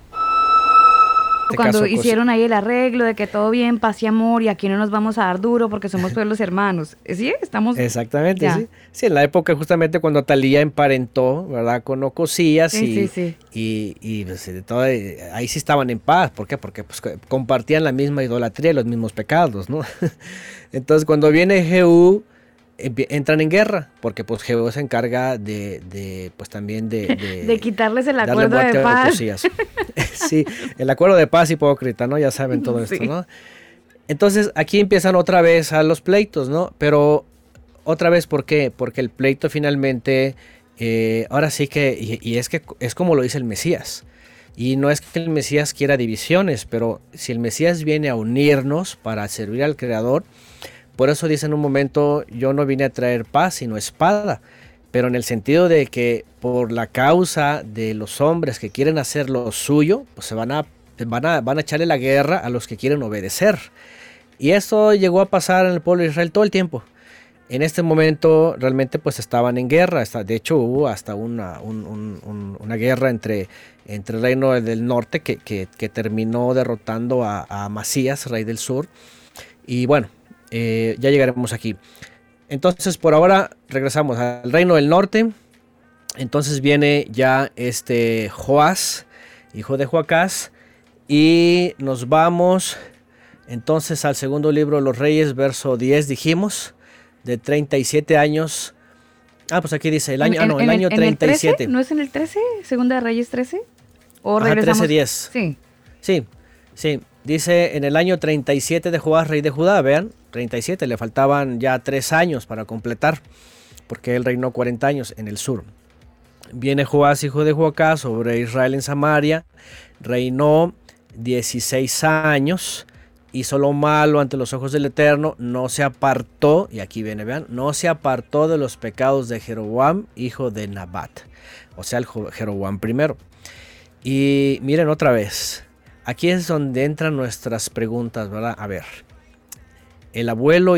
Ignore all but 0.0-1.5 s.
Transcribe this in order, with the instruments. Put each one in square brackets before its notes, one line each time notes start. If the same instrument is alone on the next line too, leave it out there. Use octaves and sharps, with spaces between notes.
[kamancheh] E6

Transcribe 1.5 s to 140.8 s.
este cuando caso, hicieron ahí el arreglo de que todo bien, paz y amor, y aquí no nos vamos a dar duro porque somos pueblos hermanos. ¿Sí? Estamos... Exactamente, Ya. sí. Sí, en la época justamente cuando Talía emparentó, ¿verdad? Con Ocosías Sí, y, sí, sí. y, y, pues, de todo, eh, ahí sí estaban en paz. ¿Por qué? Porque pues, co- compartían la misma idolatría y los mismos pecados, ¿no? Entonces cuando viene Jehú, entran en guerra, porque pues Jehú se encarga de, de, pues también de... De, De quitarles el acuerdo de paz. Sí, el acuerdo de paz hipócrita, ¿no? Ya saben todo esto. ¿no? Entonces aquí empiezan otra vez a los pleitos, ¿no? Pero otra vez, ¿por qué? Porque el pleito finalmente, eh, ahora sí que, y, y es que es como lo dice el Mesías. Y no es que el Mesías quiera divisiones, pero si el Mesías viene a unirnos para servir al Creador, por eso dice en un momento, yo no vine a traer paz, sino espada. Pero en el sentido de que por la causa de los hombres que quieren hacer lo suyo, pues se van a, van a, van a echarle la guerra a los que quieren obedecer. Y esto llegó a pasar en el pueblo de Israel todo el tiempo. En este momento realmente pues estaban en guerra. De hecho hubo hasta una, un- un- un- una guerra entre, entre el reino del norte que, que- terminó derrotando a, Amasías, rey del sur. Y bueno, eh, ya llegaremos aquí. Entonces por ahora regresamos al reino del norte. Entonces viene ya este Joás, hijo de Joacás. Y nos vamos entonces al segundo libro de los reyes, verso 10 dijimos, de 37 años. Ah, pues aquí dice el año, ah, no, el año en el 37. 13? ¿No es en el 13? ¿Segunda de Reyes 13? ¿O Ajá, regresamos? 13:10. Sí. Sí, sí. Dice en el año 37 de Joás, rey de Judá, vean, 37, le faltaban ya tres años para completar, porque él reinó 40 años en el sur. Viene Joás, hijo de Joacás, sobre Israel en Samaria, reinó 16 años, hizo lo malo ante los ojos del Eterno, no se apartó, y aquí viene, vean, no se apartó de los pecados de Jeroboam, hijo de Nabat, o sea, el Jeroboam primero. Y miren otra vez, aquí es donde entran nuestras preguntas, ¿verdad? A ver, el abuelo